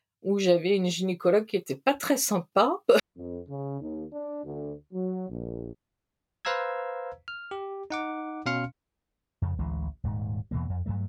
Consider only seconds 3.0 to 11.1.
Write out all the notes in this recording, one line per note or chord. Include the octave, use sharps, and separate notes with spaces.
F2
C#3
D#2
D4
D2
F#3
A#1
B4 C5 F5 A#5 E6 G#6
F6
G4
D#4 F#5 D6
B2 C#4 F5 C6 F6 C#7
F2 C#3
A1 D2 E3 G#3
D#1 G#2
E2 B2 E3 A#3
F2
G2 F#3 A3